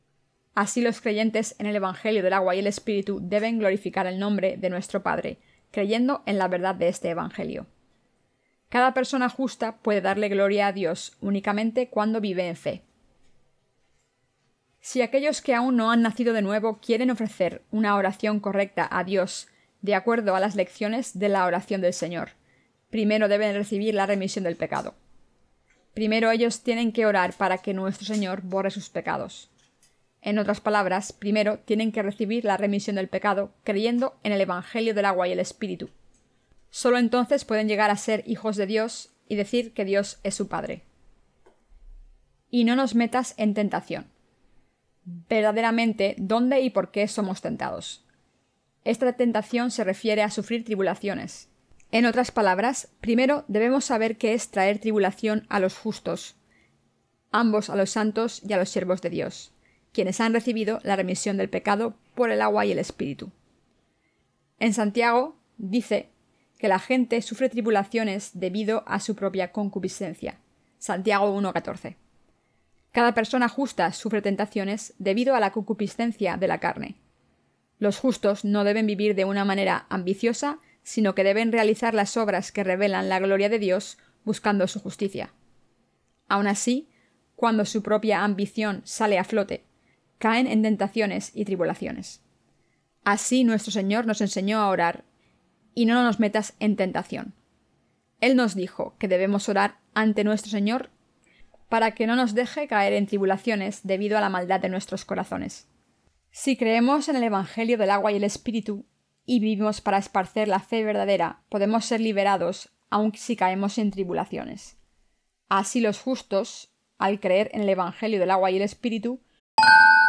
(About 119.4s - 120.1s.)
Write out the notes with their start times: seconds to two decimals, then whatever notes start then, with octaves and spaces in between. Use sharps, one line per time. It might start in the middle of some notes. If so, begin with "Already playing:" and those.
119.58 A5
119.63 F#6
119.67 G6